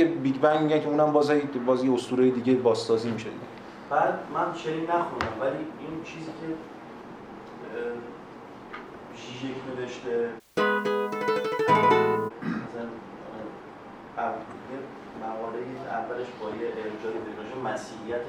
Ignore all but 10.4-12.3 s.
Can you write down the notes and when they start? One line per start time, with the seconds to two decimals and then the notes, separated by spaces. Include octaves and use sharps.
10.57 A2 G#3 B3 G#4 B4
10.85 G#4 B4
11.12 A4
11.21 B4
11.28 A4
11.36 B4
11.44 A4
11.52 B4
11.59 A4
11.68 A2 E3 G#3 B3 B4
11.75 A4
11.83 B4
11.90 F#4 A4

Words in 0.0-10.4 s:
یه بیگ بنگ میگن که اونم باز باز یه اسطوره دیگه بازسازی میشه دیگه. بعد من چنین نخونم ولی این چیزی که ژیژک نوشته